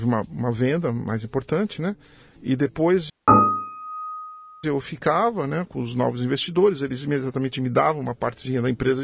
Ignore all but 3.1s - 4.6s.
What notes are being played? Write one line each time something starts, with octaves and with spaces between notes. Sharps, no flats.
D#6